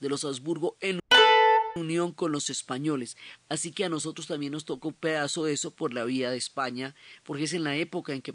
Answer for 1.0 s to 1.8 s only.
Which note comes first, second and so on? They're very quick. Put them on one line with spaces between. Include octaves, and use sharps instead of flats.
B4 A5 A4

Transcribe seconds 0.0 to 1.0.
de los Habsburgo, en